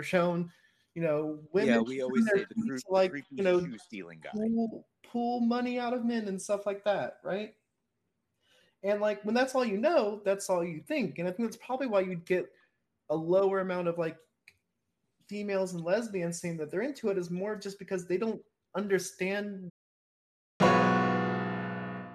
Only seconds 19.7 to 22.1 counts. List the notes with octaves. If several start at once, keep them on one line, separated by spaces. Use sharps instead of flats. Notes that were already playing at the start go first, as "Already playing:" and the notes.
B1 G#2 F4 F#4 B4 C#5